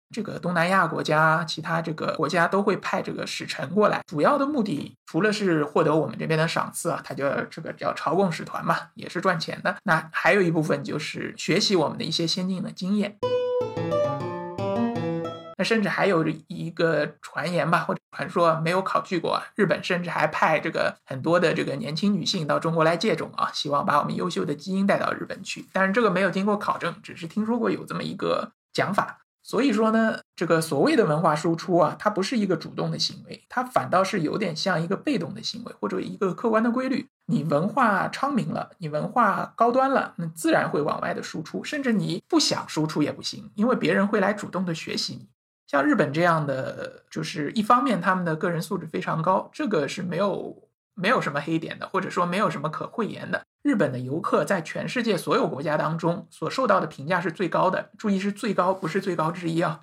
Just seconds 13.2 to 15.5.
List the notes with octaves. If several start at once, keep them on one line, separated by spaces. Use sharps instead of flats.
B4
A4
E3
D5
C#3
F3
G3
A#3
E3
E5